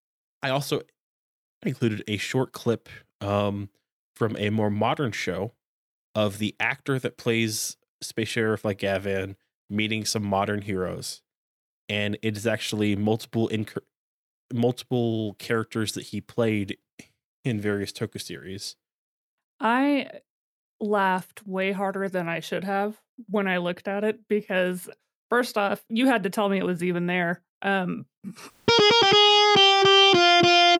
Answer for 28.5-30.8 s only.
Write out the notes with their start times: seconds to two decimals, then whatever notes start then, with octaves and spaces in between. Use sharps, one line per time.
28.69 A#4
28.79 G#4
28.91 A#4
29.03 G4
29.13 G#4
29.56 G4
29.85 G4
30.14 F4
30.43 F4